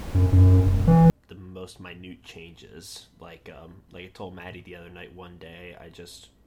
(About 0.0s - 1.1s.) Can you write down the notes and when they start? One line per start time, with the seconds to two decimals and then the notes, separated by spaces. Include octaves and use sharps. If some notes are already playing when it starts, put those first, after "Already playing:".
0.15 F#2
0.33 F#2
0.66 E1
0.88 E3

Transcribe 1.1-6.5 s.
the most minute changes. Like um, like I told Maddie the other night. One day I just